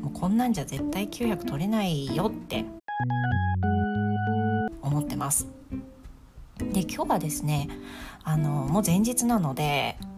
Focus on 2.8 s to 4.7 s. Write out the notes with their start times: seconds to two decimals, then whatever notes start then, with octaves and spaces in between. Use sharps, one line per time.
2.88 G#5
3.00 B2
3.10 G#5
3.24 F#5
3.31 F#2 G#5
3.63 G#3 F#5
3.95 G#2
4.27 A3